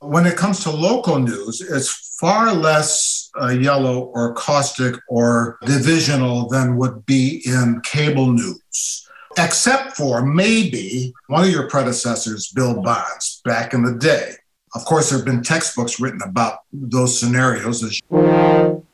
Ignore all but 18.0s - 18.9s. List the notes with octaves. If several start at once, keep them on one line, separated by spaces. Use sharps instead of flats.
D#3 F3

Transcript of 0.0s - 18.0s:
when it comes to local news, it's far less uh, yellow or caustic or divisional than would be in cable news, except for maybe one of your predecessors, Bill Bonds, back in the day. Of course, there have been textbooks written about those scenarios, as